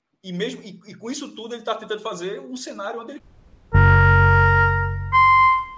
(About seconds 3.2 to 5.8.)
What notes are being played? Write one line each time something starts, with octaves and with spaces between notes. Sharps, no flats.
F#1 A#4
C6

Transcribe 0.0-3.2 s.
E mesmo e, e com isso tudo ele está tentando fazer um cenário onde ele